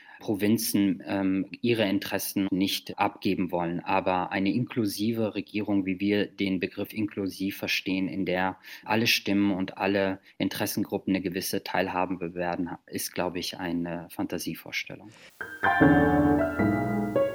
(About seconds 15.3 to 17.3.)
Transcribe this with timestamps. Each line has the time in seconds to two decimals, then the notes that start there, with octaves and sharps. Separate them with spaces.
15.41 G6
15.63 F5 G5 C6 G6 A6
15.80 G1 E2 D3 C#4 G6 A6
16.39 E5 F6
16.59 B1 G#2 E4 B6
17.16 C#5